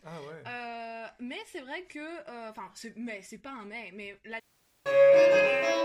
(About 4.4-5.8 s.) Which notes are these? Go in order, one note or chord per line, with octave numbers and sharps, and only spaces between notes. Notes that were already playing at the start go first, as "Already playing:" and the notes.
C#3 C#5
A#3 E4 F4
F#2 G#4 C5
C4
C#4 E4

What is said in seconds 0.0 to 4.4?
Ah ouais. Euh, mais c'est vrai que, euh, enfin, c'est- mais c'est pas un mais, mais la